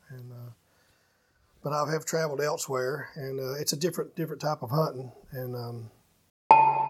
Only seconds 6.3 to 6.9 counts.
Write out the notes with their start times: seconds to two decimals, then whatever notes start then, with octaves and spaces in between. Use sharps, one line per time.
6.51 A5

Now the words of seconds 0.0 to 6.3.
And uh, but I have traveled elsewhere, and uh, it's a different different type of hunting, and um,